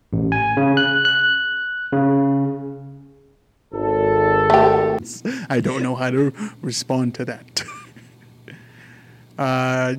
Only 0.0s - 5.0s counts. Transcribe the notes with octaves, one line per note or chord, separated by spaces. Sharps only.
A1
G#5
C#3
F#6
F#6
C#3
G#1 A4
A3 G4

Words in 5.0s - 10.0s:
I don't know how to respond to that. Uh,